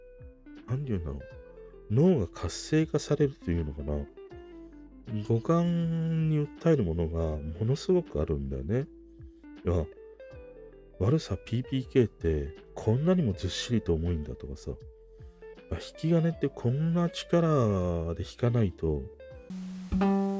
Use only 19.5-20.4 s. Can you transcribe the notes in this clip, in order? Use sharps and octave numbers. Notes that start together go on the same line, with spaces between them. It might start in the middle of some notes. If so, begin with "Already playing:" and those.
Already playing: F#3
F#3
G3